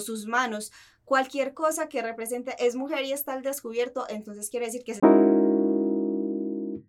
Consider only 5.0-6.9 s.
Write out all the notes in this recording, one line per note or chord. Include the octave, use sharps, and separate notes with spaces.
G#3 C#4 D#4 E4 F#4 A#4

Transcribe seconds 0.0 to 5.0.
sus manos, cualquier cosa que represente es mujer y está al descubierto, entonces quiere decir que se